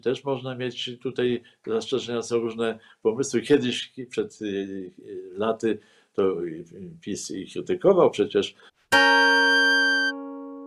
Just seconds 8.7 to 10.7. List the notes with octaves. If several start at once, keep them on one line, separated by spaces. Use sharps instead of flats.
C#4 A#4 G6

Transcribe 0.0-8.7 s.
też można mieć tutaj zastrzeżenia, są różne pomysły. Kiedyś przed laty to PiS ich krytykował przecież,